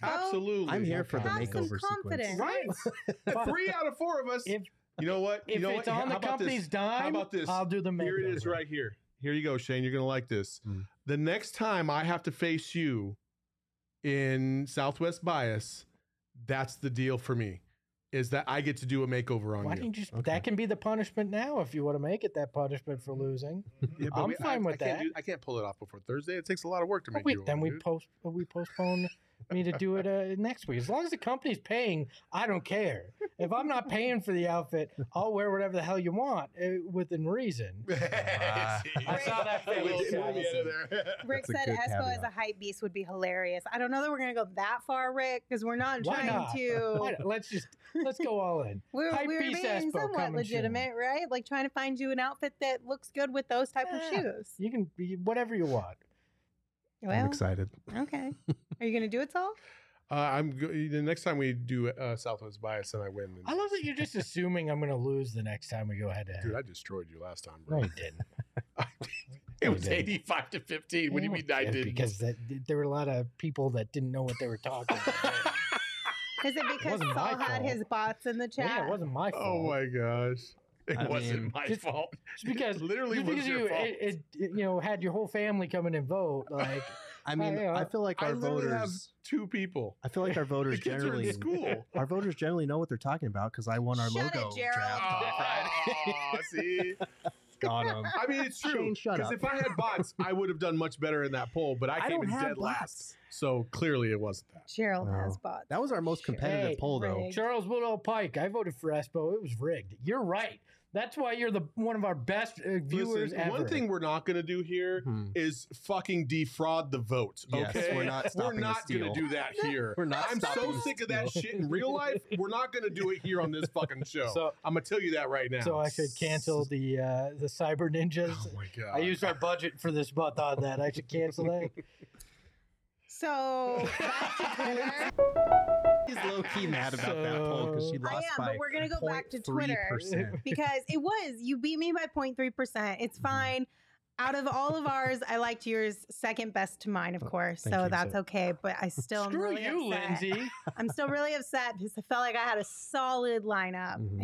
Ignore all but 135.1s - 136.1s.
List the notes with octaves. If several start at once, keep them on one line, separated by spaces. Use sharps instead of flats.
C#5
E5
E5
F#5
E5
E5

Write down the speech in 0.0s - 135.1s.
absolutely, I'm here for the Have some makeover confidence. sequence. Right, three out of four of us. If you know what? if you know it's what? on the How about this? company's dime, How about this? I'll do the makeover. Here it is, right here. Here you go, Shane. You're gonna like this. Mm. The next time I have to face you in Southwest Bias, that's the deal for me. Is that I get to do a makeover on why you? don't you just Okay. that can be the punishment now if you want to make it that punishment for losing. Yeah, but I'm we- fine I, with I can't that. do- I can't pull it off before Thursday. It takes a lot of work to make we, you. then one, we dude. post we postpone me to do it uh, next week. As long as the company's paying, I don't care. If I'm not paying for the outfit, I'll wear whatever the hell you want uh, within reason. I saw that We'll face. move me out of there. Rick That's said good Espo as a hype beast would be hilarious. I don't know that we're gonna go that far, Rick, because we're not Why trying not? to. Let's just let's go all in. We're, Hype we're beast being Espo somewhat coming legitimate, right? Like trying to find you an outfit that looks good with those type of shoes. You can be whatever you want. I'm Well, excited. okay. Are you gonna do it, Saul? Uh, I'm go- the next time we do uh, Southwest Bias, and I win. then- I love that you're just assuming I'm going to lose the next time we go head to Dude, head. I destroyed you last time, bro. No, bro. you didn't. it was didn't. 85 to 15. What do you mean I Yeah, did? Because that, there were a lot of people that didn't know what they were talking about. Is it because wasn't my Saul had fault. his bots in the chat? yeah, it wasn't my fault. Oh my gosh. It I wasn't mean, my just- fault. Just because It literally just was because your you fault. It, it, it, you know had your whole family come in and vote like I mean, I, I feel like I our have voters. two people. I feel like our The voters kids are in generally school. our voters generally know what they're talking about because I won our Shut it, logo Gerald. draft on Friday. Aw, see, Got 'em. I mean it's true. Because if I had bots, I would have done much better in that poll. But I, I came in dead bots. last, so clearly it wasn't that. Gerald No. has bots. That was our most competitive Hey, poll, though. Rick. Charles Woodall Pike. I voted for Espo. It was rigged. You're right. That's why you're the one of our best uh, viewers Listen, ever. one thing we're not going to do here is Hmm. fucking defraud the vote. Yes, Okay, we're not stopping We're the not going to do that here. We're not I'm so stopping the sick of that shit in real life. We're not going to do it here on this fucking show. So- I'm going to tell you that right now. so I should cancel the uh, the Cyber Ninjas. Oh my god! I used our budget for this month on that. I should cancel that. So back to Twitter.